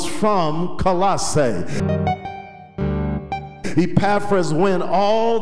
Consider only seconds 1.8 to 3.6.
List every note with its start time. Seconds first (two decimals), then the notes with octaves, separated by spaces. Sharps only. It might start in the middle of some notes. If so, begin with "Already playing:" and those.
Already playing: F#2 D#3 G3
1.89 D#5
2.07 F#5
2.25 G5
2.78 D2 D3 G3
3.32 G5